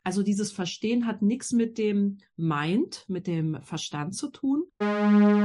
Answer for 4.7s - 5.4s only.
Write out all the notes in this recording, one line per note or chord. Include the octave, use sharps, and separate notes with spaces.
G#3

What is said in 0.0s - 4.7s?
Also dieses Verstehen hat nichts mit dem Mind, mit dem Verstand zu tun.